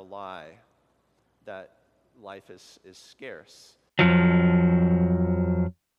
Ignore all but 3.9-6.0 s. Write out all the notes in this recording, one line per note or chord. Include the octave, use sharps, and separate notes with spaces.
F2 F3 F#3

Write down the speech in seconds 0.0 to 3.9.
lie that life is, is scarce.